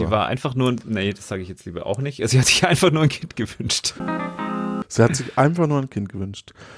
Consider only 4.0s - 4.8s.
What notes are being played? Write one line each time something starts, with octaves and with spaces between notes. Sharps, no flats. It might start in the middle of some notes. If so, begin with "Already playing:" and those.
Already playing: F3 G#3 C4
D#4
D4
F3 G#3 C4 D#4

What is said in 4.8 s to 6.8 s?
sie hat sich einfach nur ein Kind gewünscht.